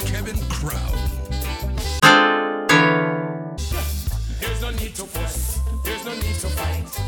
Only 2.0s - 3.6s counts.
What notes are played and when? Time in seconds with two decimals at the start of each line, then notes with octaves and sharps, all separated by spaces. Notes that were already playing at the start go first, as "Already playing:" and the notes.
2.02 G#3 C4 D4 F4 A4 D5
2.69 D3 E3 B3 C#5 F5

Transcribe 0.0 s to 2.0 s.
Kevin Crown.